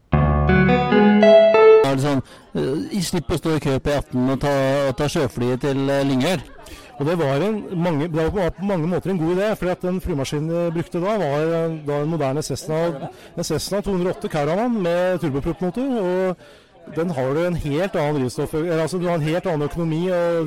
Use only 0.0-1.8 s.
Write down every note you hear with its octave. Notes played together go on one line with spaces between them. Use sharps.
D2
F#3
B3
G#3
E5
A4